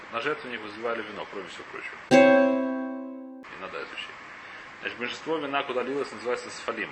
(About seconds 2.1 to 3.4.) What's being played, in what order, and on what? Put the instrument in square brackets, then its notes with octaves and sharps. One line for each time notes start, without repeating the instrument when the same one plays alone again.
[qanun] C4 E4 C5 C#5